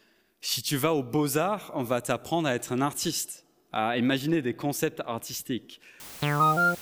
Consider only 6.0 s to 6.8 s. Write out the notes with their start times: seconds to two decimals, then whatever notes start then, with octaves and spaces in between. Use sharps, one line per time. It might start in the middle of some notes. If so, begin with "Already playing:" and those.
6.22 D3
6.39 D#3 D#6
6.57 F3 F6